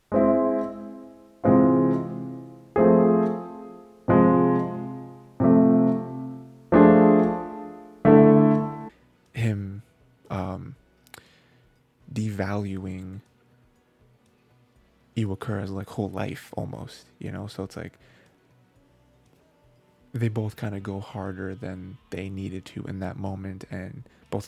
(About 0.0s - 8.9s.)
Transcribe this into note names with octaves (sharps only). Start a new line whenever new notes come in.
G#3 C4 E4
C3 E3 G#3 C4 F4
F3 A3 C4 G#4
C3 F3 G#3
C3 F3 A3
F3 A3 D4 F4 G#4
D3 A3 E4 A4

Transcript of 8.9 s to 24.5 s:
him. Um, devaluing Iwakura's like whole life almost, you know? So it's like they both kind of go harder than they needed to in that moment and both